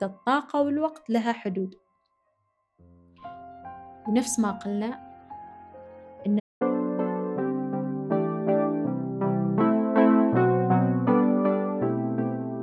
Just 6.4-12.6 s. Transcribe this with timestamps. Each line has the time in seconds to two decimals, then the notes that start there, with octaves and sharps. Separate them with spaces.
6.61 F#3 B3 D4 A4 C5
6.98 F#3 B3 D4 A4 C5
7.36 D3 G3 C4 G4
7.73 D3 G3 C4 G4
8.10 E3 A3 D4 G4 D5
8.47 E3 A3 D4 G4 D5
8.84 C3 E3 G3
9.21 C3 E3 G3
9.58 A3 C4 E4
9.96 A3 C4 E4
10.32 B2 F#3 C4 F#4
10.70 B2 F#3 C4 F#4
11.07 G3 B3 D4 A4 D5
11.44 G3 B3 D4 A4 D5
11.81 B2 A3 C4 E4 G4
12.18 B2 A3 C4 E4 G4